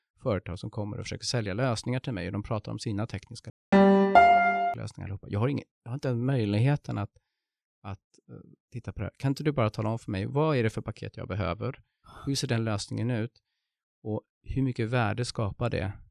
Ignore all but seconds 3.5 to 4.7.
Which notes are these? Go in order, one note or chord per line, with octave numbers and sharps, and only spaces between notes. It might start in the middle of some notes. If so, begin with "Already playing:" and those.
G3
F5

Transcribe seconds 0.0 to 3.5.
företag som kommer och försöker sälja lösningar till mig och de pratar om sina tekniska